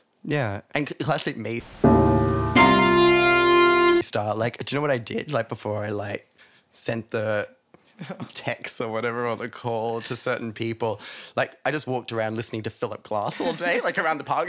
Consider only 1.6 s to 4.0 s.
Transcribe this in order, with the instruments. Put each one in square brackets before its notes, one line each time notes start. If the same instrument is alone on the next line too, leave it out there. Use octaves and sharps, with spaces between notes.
[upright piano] D#2 A2 C#3
[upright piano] C2 A#5 C7 [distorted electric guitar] F4